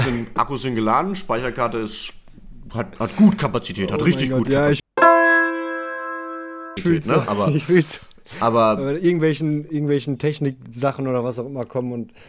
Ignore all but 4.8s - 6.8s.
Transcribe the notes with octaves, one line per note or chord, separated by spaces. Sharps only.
E4 C5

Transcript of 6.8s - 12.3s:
Ich fühl's, ne? aber, ich fühl's. Aber äh, irgendwelchen, irgendwelchen Techniksachen oder was auch immer kommen und